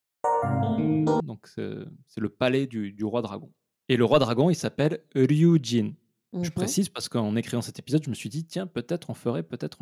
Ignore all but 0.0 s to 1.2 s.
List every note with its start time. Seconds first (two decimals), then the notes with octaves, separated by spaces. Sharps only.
0.24 A#4 C5 D5 F#5 A#5
0.42 G#2 C3 F5
0.63 A3 A#3
0.78 D#3
1.07 A#3 D4 G4 A#4 B4 D5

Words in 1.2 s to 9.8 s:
Donc c'est le palais du, du roi dragon. Et le roi dragon, il s'appelle Ryujin. Je Mhm. précise parce qu'en écrivant cet épisode, je me suis dit, tiens, peut-être on ferait peut-être